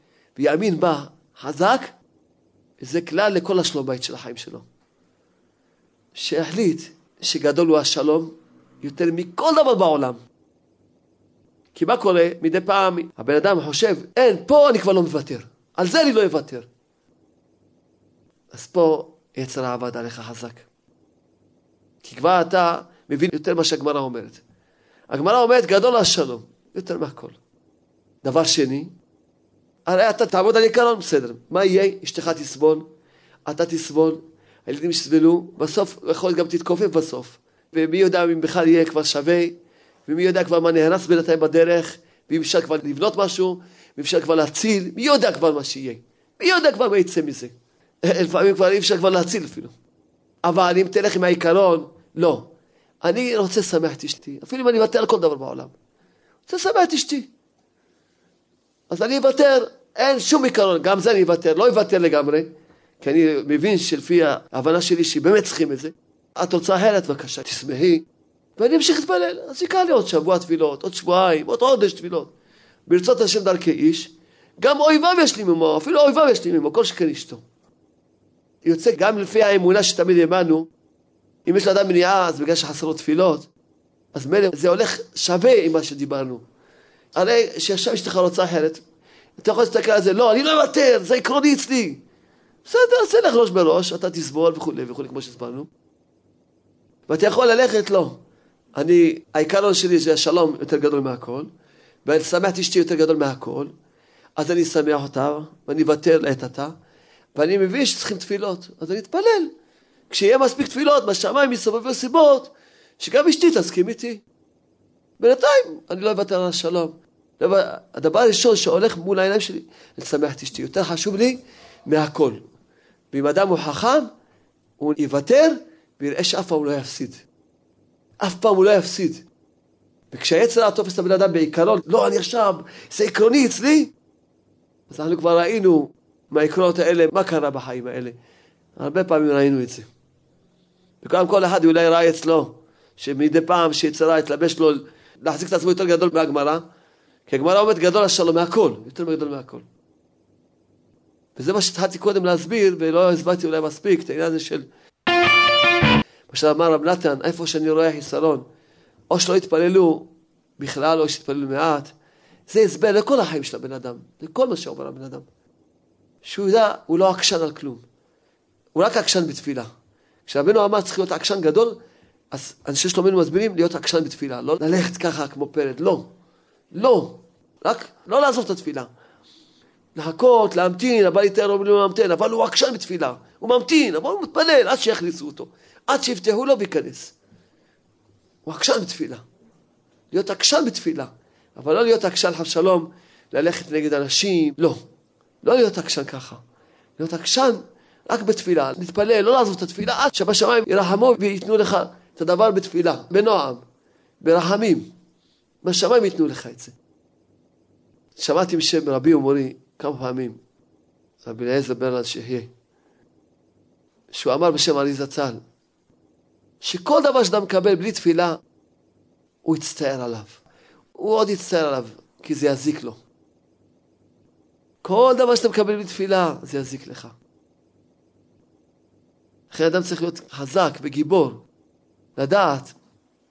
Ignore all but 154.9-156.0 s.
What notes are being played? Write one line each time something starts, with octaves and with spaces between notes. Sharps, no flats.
F4
D5 D#5
D5
F4
D2 B4